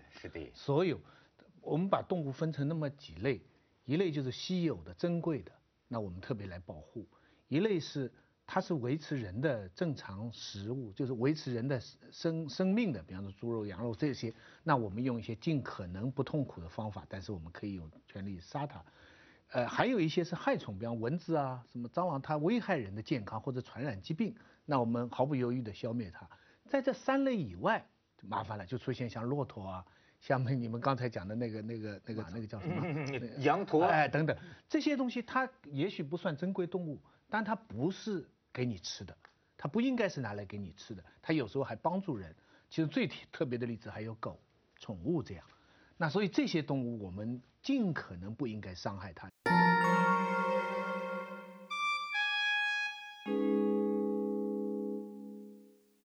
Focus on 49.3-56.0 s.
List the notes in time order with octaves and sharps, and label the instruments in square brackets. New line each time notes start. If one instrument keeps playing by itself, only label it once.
[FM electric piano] F3 A5 A6 [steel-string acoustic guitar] A#4
[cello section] F#3 G3 C5 [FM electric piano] C#6 F6
[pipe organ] D6
G#5
[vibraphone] G#3 C#4 D#4 G#4 B4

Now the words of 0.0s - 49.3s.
是的。所有我们把动物分成那么几类。一类就是稀有的、珍贵的，那我们特别来保护；一类是它是维持人的正常食物，就是维持人的生生命的，比方说猪肉、羊肉这些，那我们用一些尽可能不痛苦的方法，但是我们可以有权利杀它。呃，还有一些是害虫，比方蚊子啊、什么蟑螂，它危害人的健康或者传染疾病，那我们毫不犹豫地消灭它。在这三类以外，麻烦了，就出现像骆驼啊。像你们刚才讲的那个、那个、那个、那个叫什么？羊驼哎，等等，这些东西它也许不算珍贵动物，但它不是给你吃的，它不应该是拿来给你吃的，它有时候还帮助人。其实最特别的例子还有狗、宠物这样。那所以这些动物我们尽可能不应该伤害它。